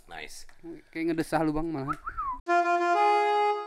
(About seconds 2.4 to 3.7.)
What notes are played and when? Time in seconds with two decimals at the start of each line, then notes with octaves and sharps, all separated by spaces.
2.48 F4
2.64 F4
2.79 F4
2.95 G#4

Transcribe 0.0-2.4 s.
Nice. Kayak ngedesah lu, Bang, malah.